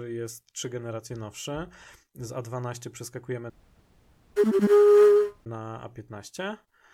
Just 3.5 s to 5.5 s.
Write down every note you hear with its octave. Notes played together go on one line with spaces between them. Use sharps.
G#4
A3
G4
G#3
G#4